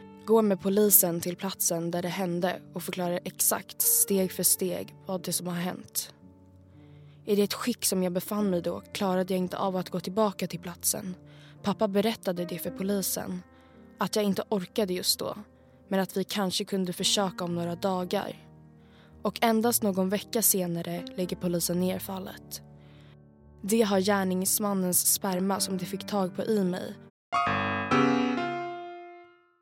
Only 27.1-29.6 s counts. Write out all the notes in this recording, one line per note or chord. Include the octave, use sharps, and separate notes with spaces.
F5 C#6 D#6
G1
C#3 B3 G4 G5 E6
F4